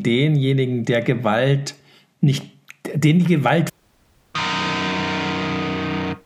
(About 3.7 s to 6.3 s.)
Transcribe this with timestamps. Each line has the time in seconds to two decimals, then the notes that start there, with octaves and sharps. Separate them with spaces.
4.35 F#2 D#3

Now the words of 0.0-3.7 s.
denjenigen, der Gewalt nicht den die Gewalt